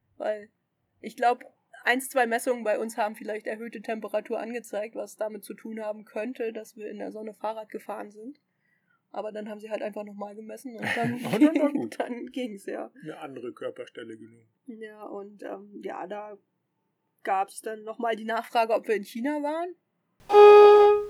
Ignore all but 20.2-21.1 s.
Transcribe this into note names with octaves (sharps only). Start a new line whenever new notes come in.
G#4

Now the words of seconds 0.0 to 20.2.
Weil ich glaube, eins, zwei Messungen bei uns haben vielleicht erhöhte Temperatur angezeigt, was damit zu tun haben könnte, dass wir in der Sonne Fahrrad gefahren sind. Aber dann haben sie halt einfach nochmal gemessen und dann, Und dann dann ging's, ja. Eine andere Körperstelle genommen. Ja, und ähm, ja, da gab es dann nochmal die Nachfrage, ob wir in China waren.